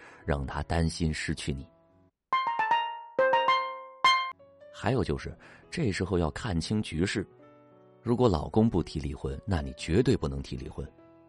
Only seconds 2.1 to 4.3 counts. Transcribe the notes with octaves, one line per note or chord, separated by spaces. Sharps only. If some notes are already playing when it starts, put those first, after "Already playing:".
C6
A#5
A5
A#5
C5
A#5
C6
C6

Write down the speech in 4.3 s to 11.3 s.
还有就是，这时候要看清局势。如果老公不提离婚，那你绝对不能提离婚。